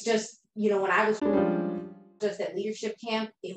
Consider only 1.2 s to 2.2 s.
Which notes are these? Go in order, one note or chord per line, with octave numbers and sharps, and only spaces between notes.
F3 G3 G#3 C#4 D4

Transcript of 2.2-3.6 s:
just at leadership camp, it